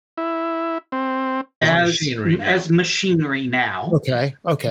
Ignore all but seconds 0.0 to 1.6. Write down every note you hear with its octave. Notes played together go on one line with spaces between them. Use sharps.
E4
C4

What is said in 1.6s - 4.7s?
as machinery now. as machinery now, okay, okay.